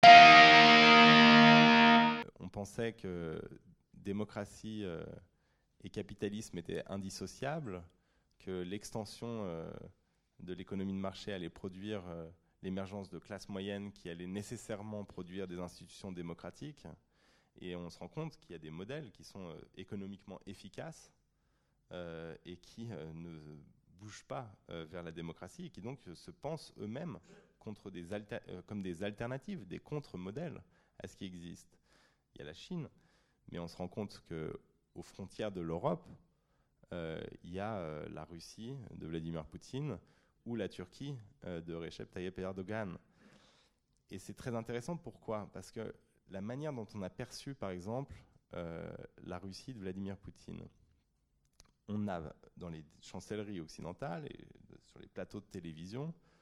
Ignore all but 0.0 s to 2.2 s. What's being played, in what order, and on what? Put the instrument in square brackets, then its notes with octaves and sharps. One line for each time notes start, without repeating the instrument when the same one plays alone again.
[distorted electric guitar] A#3 D#4 [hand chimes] F5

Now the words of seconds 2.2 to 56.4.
on pensait que démocratie euh, et capitalisme étaient indissociables, que l'extension euh, de l'économie de marché allait produire l'émergence de classes moyennes qui allaient nécessairement produire des institutions démocratiques. Et on se rend compte qu'il y a des modèles qui sont économiquement efficaces et qui ne bougent pas euh, vers la démocratie et qui donc se pensent eux-mêmes contre des euh, comme des alternatives, des contre-modèles à ce qui existe. Il y a la Chine, mais on se rend compte que aux frontières de l'Europe, euh, il y a la Russie de Vladimir Poutine ou la Turquie de Recep Tayyip Erdogan. Et c'est très intéressant. Pourquoi? Parce que la manière dont on a perçu, par exemple, la Russie de Vladimir Poutine, on a dans les chancelleries occidentales et sur les plateaux de télévision